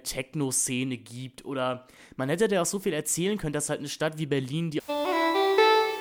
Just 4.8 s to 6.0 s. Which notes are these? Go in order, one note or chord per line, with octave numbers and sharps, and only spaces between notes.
D4
F#4
E4
G4
A4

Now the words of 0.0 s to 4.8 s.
Techno-Szene gibt oder man hätte ja auch so viel erzählen können, dass halt eine Stadt wie Berlin, die